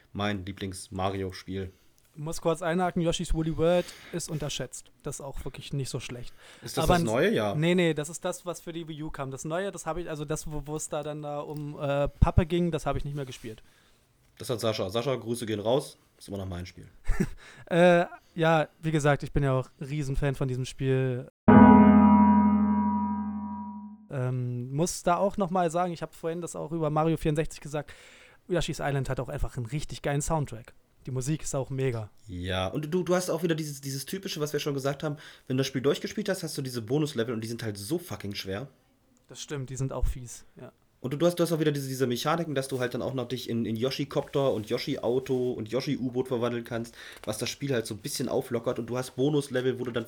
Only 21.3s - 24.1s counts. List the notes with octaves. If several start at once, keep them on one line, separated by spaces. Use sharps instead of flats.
F2 G#3 A3 B3 G#4 F#6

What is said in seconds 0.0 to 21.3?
mein Lieblings-Mario-Spiel. Muss kurz einhaken, Yoshi's Woolly World ist unterschätzt. Das ist auch wirklich nicht so schlecht. Ist das Aber das Neue? Ja. Nee, nee, das ist das, was für die Wii U kam. Das Neue, das habe ich, also das, wo wo es da dann da um äh, Pappe ging, das habe ich nicht mehr gespielt. Das hat Sascha. Sascha, Grüße gehen raus. Ist immer noch mein Spiel. Äh, ja, wie gesagt, ich bin ja auch Riesenfan von diesem Spiel.